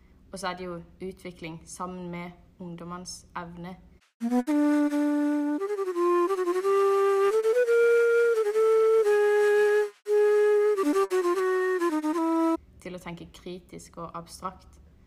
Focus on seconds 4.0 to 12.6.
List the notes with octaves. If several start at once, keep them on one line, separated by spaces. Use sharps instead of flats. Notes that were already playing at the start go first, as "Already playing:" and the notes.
A#3
B3
D#4
D4
D4
G4
G#4
G4
F#4
F4
G4
F#4
F4
F#4
G4
A4
A4
B4
A#4
A4
G#4
A4
G#4
G#4
G4
D4
G4
F#4
F4
G4
F#4
F4
D#4
D#4
F4
E4